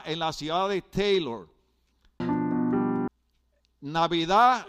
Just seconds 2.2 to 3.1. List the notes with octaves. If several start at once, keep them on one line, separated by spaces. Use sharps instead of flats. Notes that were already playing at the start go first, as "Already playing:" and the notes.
Already playing: B2 F3
D4
B2
G3